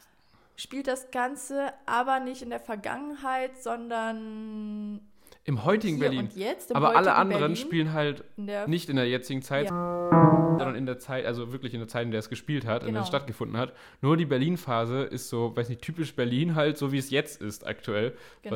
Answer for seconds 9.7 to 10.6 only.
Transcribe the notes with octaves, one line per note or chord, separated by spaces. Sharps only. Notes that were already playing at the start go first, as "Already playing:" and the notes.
Already playing: F3
E3
D#3
E3